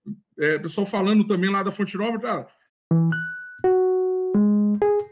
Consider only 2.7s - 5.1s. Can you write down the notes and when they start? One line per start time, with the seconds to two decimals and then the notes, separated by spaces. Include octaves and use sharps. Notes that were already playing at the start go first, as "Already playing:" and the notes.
2.91 E3
3.12 F#6
3.64 F#4
4.35 G#3
4.82 G#4